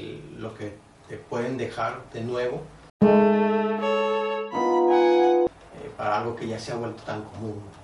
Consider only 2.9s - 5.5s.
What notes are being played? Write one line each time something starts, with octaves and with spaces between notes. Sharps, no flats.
G#3 A3
A4 C#5
B3 D#4 F4 B5
F#5 G#5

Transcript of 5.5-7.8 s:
eh, para algo que ya se ha vuelto tan común,